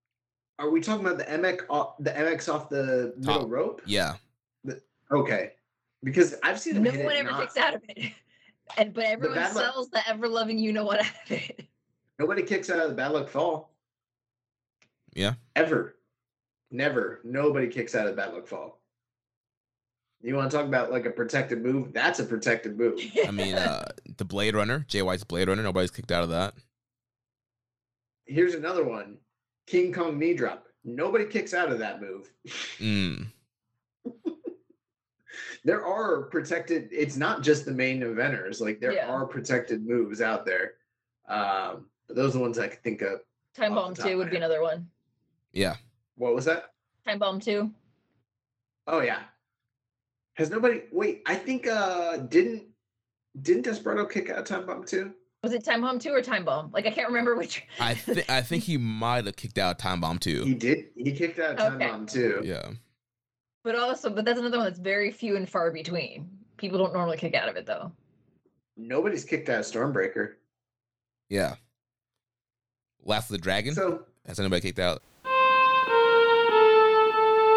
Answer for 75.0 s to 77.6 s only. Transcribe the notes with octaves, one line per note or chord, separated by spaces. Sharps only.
C5
A#4
A4
A4